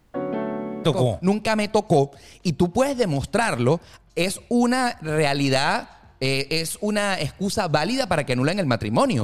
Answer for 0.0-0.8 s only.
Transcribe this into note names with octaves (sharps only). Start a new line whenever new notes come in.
D3 F#3 B3 C#4 C#5
A3 A4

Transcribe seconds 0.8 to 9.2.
me tocó. con- nunca me tocó. Y tú puedes demostrarlo. Es una realidad. eh, es una excusa válida para que anulen el matrimonio.